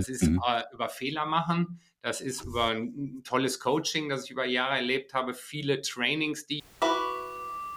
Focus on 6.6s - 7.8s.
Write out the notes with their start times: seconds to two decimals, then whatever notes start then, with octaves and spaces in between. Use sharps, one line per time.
6.82 E4 F#4 B4 D6